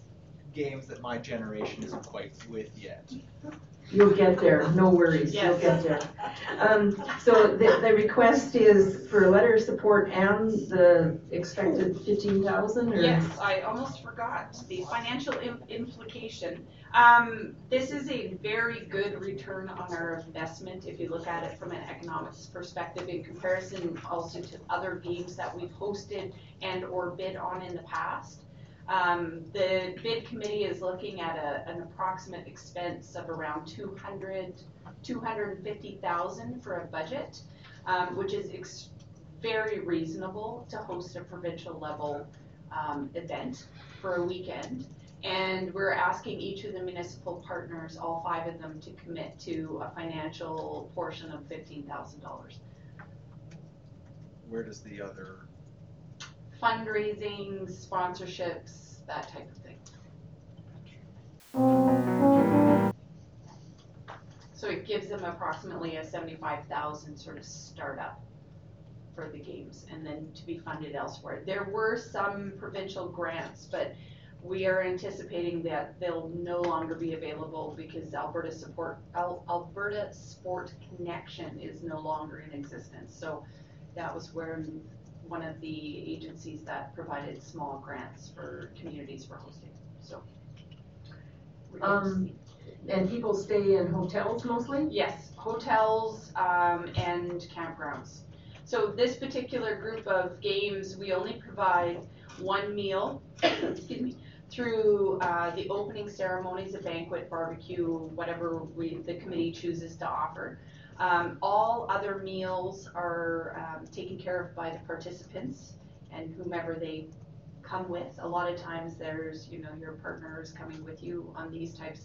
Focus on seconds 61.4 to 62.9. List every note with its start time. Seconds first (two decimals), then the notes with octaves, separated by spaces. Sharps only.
61.56 B2 C4
61.72 F#3 B3
61.87 B2
62.04 F#3 B3
62.20 A2 C#4
62.36 E3 G3 A#3
62.51 A2 D4
62.67 E3 G3 A#3